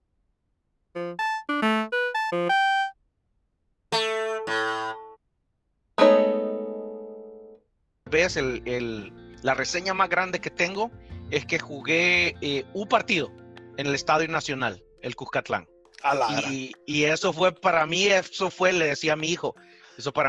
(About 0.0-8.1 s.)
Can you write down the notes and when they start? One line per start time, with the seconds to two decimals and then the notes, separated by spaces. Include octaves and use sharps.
0.95 F3
1.19 A5
1.49 D4
1.62 A3
1.92 B4
2.14 A5
2.32 F3
2.49 G5
3.92 A3
4.47 A2
5.98 G#3 A3 B3 D#4 C#5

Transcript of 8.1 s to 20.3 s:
vez el, la reseña más grande que tengo es que jugué eh, un partido en el Estadio Nacional, el Cuscatlán. Y, y, eso fue para mí, eso fue, le decía a mi hijo, eso para